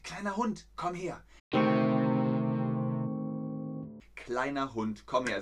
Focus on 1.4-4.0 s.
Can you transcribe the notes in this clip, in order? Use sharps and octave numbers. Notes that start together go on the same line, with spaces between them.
D2 A2 C3 D#3 C4 G4 C#6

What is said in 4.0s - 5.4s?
Kleiner Hund, komm her.